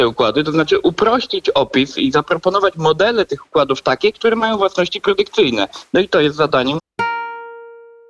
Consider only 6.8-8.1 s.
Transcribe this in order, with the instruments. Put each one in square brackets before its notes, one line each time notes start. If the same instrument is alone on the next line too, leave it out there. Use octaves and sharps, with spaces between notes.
[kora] A#4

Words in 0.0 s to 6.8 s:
te układy, to znaczy uprościć opis i zaproponować modele tych układów takie, które mają własności predykcyjne. No i to jest zadaniem